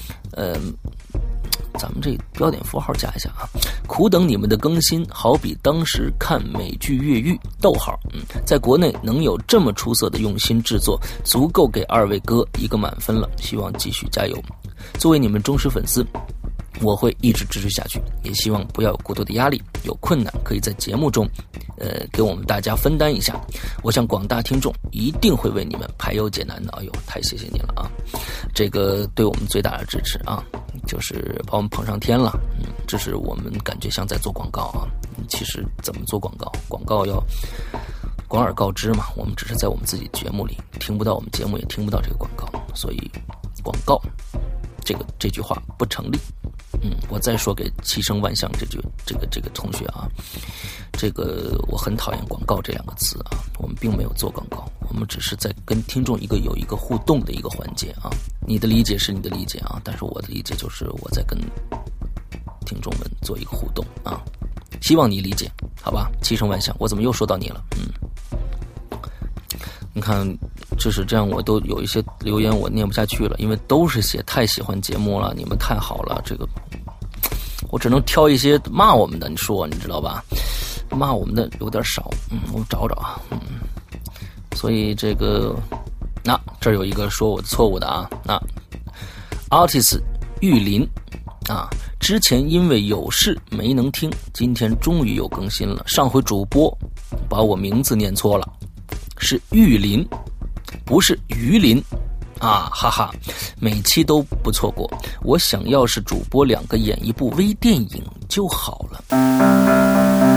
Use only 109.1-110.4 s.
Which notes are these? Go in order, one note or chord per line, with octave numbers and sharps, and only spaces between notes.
C3
C2
C2
C2
C3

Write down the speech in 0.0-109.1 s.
呃，咱们这标点符号加一下啊，苦等你们的更新，好比当时看美剧《越狱》，逗号，嗯，在国内能有这么出色的用心制作，足够给二位哥一个满分了，希望继续加油，作为你们忠实粉丝。我会一直支持下去，也希望不要有过多的压力。有困难可以在节目中，呃，给我们大家分担一下。我想广大听众一定会为你们排忧解难的。哎呦，太谢谢你了啊！这个对我们最大的支持啊，就是把我们捧上天了。嗯，这是我们感觉像在做广告啊。其实怎么做广告？广告要广而告之嘛。我们只是在我们自己节目里听不到，我们节目也听不到这个广告，所以广告这个这句话不成立。嗯，我再说给七声万象这句这个这个同学啊，这个我很讨厌“广告”这两个词啊。我们并没有做广告，我们只是在跟听众一个有一个互动的一个环节啊。你的理解是你的理解啊，但是我的理解就是我在跟听众们做一个互动啊。希望你理解，好吧？七声万象，我怎么又说到你了？嗯，你看。就是这样，我都有一些留言我念不下去了，因为都是写太喜欢节目了，你们太好了，这个我只能挑一些骂我们的，你说你知道吧？骂我们的有点少，嗯，我找找啊，嗯，所以这个那这有一个说我错误的啊，那 artist 玉林啊，之前因为有事没能听，今天终于有更新了，上回主播把我名字念错了，是玉林。不是鱼鳞，啊哈哈，每期都不错过。我想要是主播两个演一部微电影就好了。